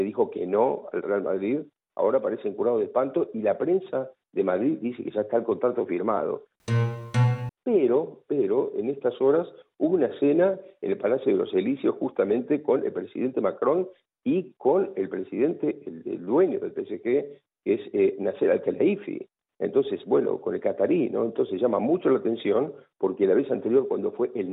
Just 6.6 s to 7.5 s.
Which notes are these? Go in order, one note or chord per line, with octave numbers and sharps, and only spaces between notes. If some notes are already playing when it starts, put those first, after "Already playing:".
A#2
B2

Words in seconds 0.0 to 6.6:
dijo que no al Real Madrid, ahora parece curado de espanto, y la prensa de Madrid dice que ya está el contrato firmado.